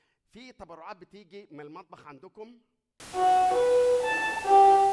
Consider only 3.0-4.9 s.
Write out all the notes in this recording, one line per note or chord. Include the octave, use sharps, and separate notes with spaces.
F#4
B4
A5
G4